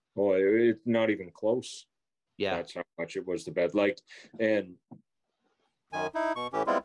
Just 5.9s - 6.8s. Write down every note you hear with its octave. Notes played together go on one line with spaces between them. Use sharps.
F#2 D#3 G#5
D#4 E4
B2 C#6
A2 E3 C#4 G4
G3 G#3 B3 C4 E4 F4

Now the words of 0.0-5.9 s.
Oh, it's not even close. Yeah, That's how much it was the best. Like, and